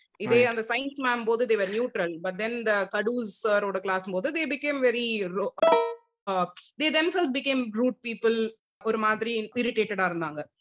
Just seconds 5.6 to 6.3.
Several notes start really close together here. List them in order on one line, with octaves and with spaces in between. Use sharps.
E5 B5 A#4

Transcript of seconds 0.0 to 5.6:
இதே. அந்த சயின்ஸ் மேம் போது they were neutral but then the கடூஸ் சரோட கிளாஸ் போது they become very